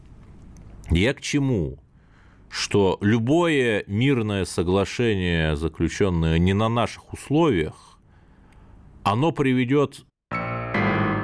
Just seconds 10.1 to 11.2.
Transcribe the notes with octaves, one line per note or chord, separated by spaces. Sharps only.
A#1 E6 C#7
G#1 A2 G3 F4 B6 C7